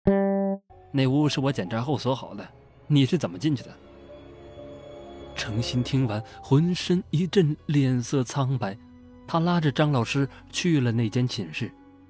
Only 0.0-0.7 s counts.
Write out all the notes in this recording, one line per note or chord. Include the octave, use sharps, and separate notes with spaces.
G3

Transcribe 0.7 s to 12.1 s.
那屋是我检查后锁好的，你是怎么进去的？”程心听完，浑身一震，脸色苍白。他拉着张老师去了那间寝室，